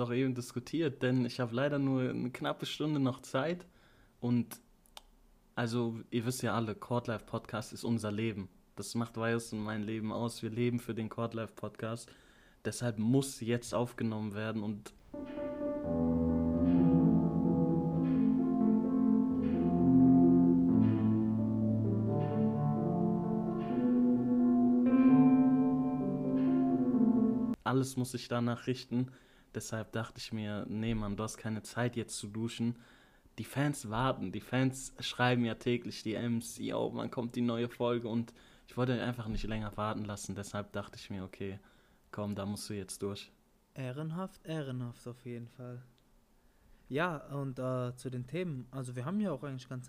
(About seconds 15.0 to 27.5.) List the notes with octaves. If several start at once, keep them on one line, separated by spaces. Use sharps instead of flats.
D4
D4
D4
E2
E2
D4
F2
E3
A3
F2
E3
E3
C4
A3
F4
A3
C4
A3
E2
F3
C3
F3
F3
F3
A2
A2
A2
D4
A2
G3
D3
A3
D3
F3
A3
A3
F4
B2
B2
B2
F4
B2
C4
D3
D3
D3
D3
G3
C4
F4
B2
A3
A3